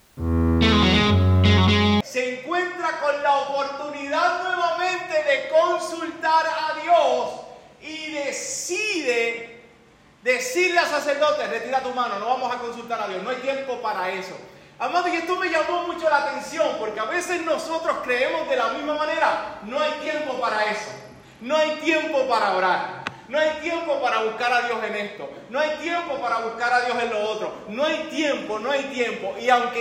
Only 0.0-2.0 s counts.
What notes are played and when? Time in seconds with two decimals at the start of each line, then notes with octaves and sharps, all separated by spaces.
0.21 E2
0.62 A3
0.72 G#3
0.83 F#3
0.93 G#3
1.04 F#2
1.45 G#3
1.58 F#3
1.68 G#3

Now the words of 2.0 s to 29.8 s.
se encuentra con la oportunidad nuevamente de consultar a Dios y decide decirle al sacerdote, retira tu mano, no vamos a consultar a Dios, no hay tiempo para eso. Amado, y esto me llamó mucho la atención porque a veces nosotros creemos de la misma manera, no hay tiempo para eso, no hay tiempo para orar. No hay tiempo para buscar a Dios en esto. No hay tiempo para buscar a Dios en lo otro. No hay tiempo, no hay tiempo. Y aunque